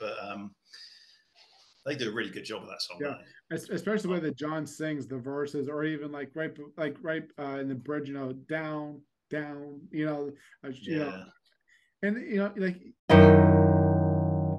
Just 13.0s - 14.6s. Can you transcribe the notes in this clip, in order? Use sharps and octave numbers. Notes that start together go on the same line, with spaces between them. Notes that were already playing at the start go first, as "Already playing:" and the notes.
F#2 D#3 E4 D#5